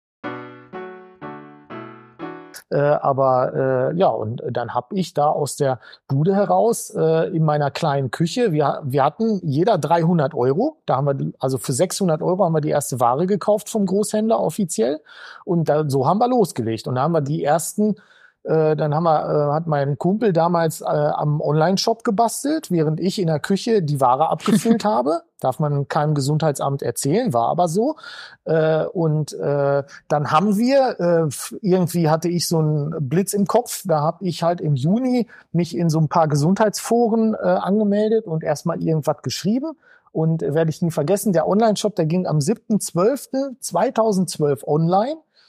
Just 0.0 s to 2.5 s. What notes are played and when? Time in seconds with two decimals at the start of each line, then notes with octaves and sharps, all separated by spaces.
0.24 B2 B3 D4 F#4
0.73 F#3 A3 F#4
1.22 D3 A3 D4 F#4
1.70 B2 A3 E4
2.19 E3 D4 F#4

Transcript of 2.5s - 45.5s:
Äh, aber äh, ja, und dann habe ich da aus der Bude heraus äh, in meiner kleinen Küche, wir, wir hatten jeder 300 Euro, da haben wir also für 600 Euro haben wir die erste Ware gekauft vom Großhändler offiziell und da, so haben wir losgelegt und da haben wir die ersten äh, dann haben wir, äh, hat mein Kumpel damals äh, am Online-Shop gebastelt, während ich in der Küche die Ware abgefüllt habe. Darf man keinem Gesundheitsamt erzählen, war aber so. Äh, und äh, dann haben wir, äh, irgendwie hatte ich so einen Blitz im Kopf, da habe ich halt im Juni mich in so ein paar Gesundheitsforen äh, angemeldet und erstmal irgendwas geschrieben. Und äh, werde ich nie vergessen, der Online-Shop, der ging am 7.12.2012 online.